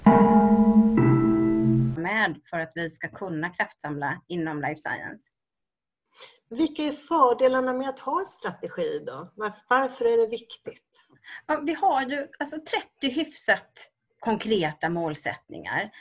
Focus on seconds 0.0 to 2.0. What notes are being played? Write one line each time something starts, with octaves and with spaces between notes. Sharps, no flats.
G#3 A3 A#4 G#5 B5
C3 A3 E4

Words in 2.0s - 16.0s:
med för att vi ska kunna kraftsamla inom life science. Vilka är fördelarna med att ha en strategi då? Varför är det viktigt? Ja, vi har ju alltså 30 hyfsat konkreta målsättningar.